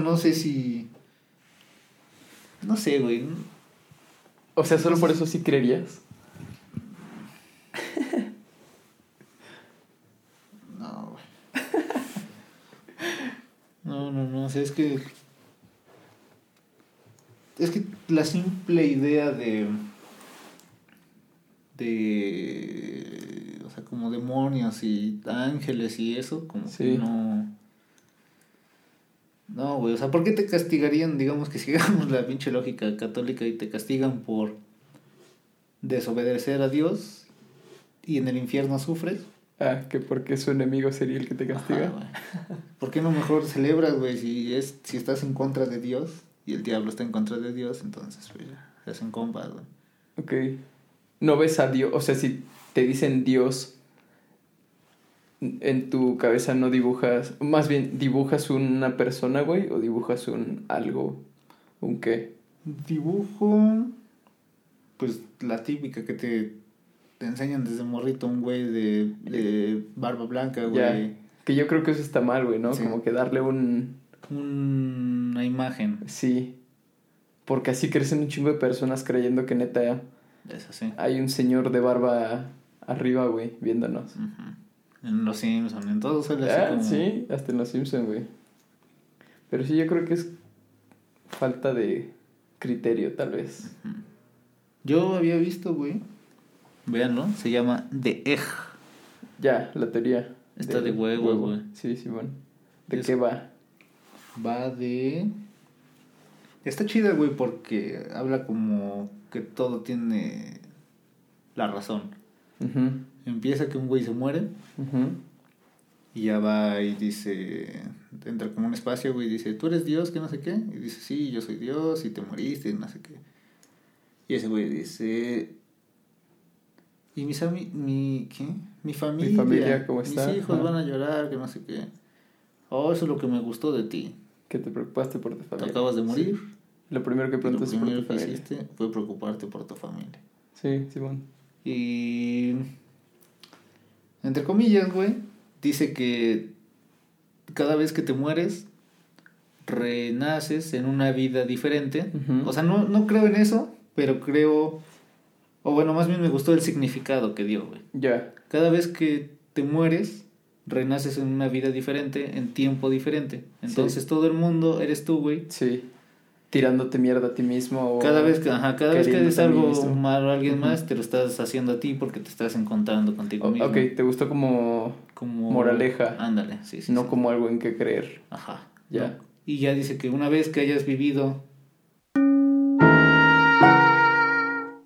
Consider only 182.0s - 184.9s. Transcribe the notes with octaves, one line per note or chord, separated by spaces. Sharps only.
C#4
D#2 E3 A3 A#4 A#5
C#3 E3 F#5